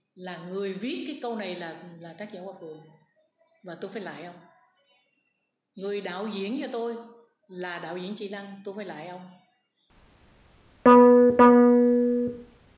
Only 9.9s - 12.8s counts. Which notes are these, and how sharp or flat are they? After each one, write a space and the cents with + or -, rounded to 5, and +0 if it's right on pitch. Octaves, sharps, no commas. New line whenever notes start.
B3 -15
B3 -30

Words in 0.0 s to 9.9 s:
là người viết cái câu này là là tác giả Hoa Phượng. Và tôi phải lại ông. Người đạo diễn cho tôi là đạo diễn Chị Lăng, tôi phải lại ông.